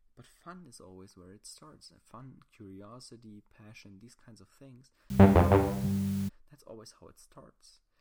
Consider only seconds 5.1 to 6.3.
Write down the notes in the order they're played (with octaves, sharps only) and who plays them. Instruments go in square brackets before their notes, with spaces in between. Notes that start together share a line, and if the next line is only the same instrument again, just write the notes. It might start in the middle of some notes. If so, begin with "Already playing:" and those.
Already playing: [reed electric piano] C2 C3 G3
[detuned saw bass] G2
F2
G2
[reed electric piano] G2 D3 G3